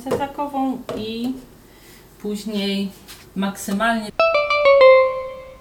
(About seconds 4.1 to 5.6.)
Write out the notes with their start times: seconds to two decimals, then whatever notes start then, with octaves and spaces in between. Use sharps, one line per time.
4.20 E5
4.35 D5
4.50 D5
4.65 C#5
4.81 C5